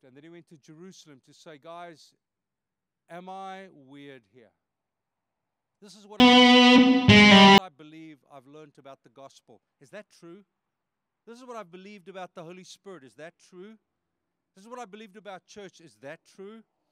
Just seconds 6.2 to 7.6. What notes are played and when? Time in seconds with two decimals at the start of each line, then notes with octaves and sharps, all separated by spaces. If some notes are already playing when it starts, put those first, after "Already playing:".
Already playing: B3
7.09 G#3
7.31 G3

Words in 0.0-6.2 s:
and then he went to Jerusalem to say, Guys, Am I weird here? This is what